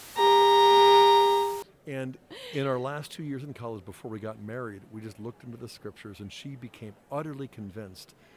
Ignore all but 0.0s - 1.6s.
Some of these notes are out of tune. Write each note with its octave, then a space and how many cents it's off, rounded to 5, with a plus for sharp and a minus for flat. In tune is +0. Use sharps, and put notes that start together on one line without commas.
G4 +40 A#5 +0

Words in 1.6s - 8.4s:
And in our last two years in college before we got married, we just looked into the scriptures and she became utterly convinced